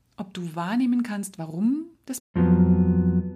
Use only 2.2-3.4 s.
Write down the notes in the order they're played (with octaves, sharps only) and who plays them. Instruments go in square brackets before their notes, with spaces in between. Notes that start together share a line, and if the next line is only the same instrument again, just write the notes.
[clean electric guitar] F2 F3 F#3 B3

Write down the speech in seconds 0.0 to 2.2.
ob du wahrnehmen kannst, warum das